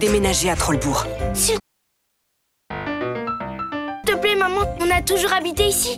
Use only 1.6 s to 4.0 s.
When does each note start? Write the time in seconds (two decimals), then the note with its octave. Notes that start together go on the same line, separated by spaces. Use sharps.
2.70 G1
2.86 D4
3.01 B2
3.15 A#3
3.27 E6
3.40 C2
3.59 E6
3.72 D4
3.88 G5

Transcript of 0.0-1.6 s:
déménager à Trollbourg. S'il